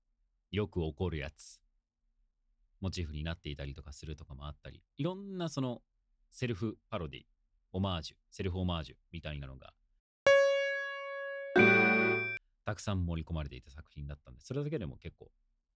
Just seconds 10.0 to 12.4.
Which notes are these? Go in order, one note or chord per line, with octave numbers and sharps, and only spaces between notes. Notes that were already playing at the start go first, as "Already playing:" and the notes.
C#5
A2 G3 F#4 G6 D7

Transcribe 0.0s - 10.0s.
よく怒るやつ、モチーフになっていたりとかするとかもあったり、いろんなそのセルフパロディ、オマージュ、セルフオマージュみたいなのが